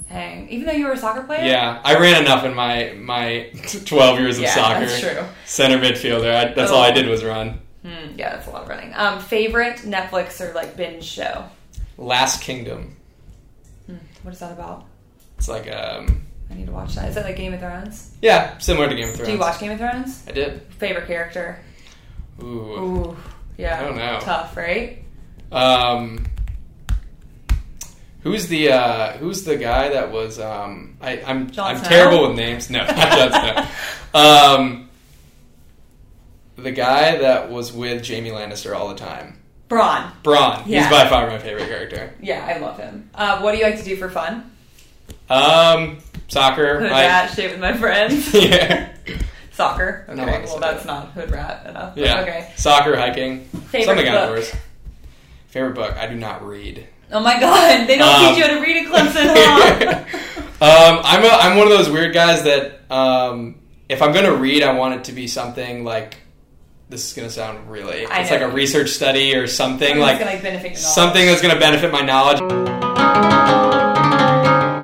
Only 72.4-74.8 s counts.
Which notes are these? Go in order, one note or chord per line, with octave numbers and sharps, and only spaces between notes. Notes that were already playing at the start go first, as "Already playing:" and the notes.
Already playing: F#3
B2
B2
B3
B3 C#4 D#4
G#3
E4
G#3 C#4 D#4
G#3 C4 D4
B3
C#4
G#3
D3 D#4
D4
D3 C#4
C4 D4
D3
G3 C#4 D#4
D3